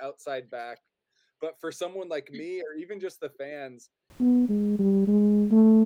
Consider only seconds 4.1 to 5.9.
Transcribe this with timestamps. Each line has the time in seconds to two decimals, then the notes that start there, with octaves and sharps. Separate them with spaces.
4.21 B3
4.49 G#3
4.79 G3
5.07 G#3
5.51 A3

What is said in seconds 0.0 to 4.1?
outside back. But for someone like mm. me, or even just the fans,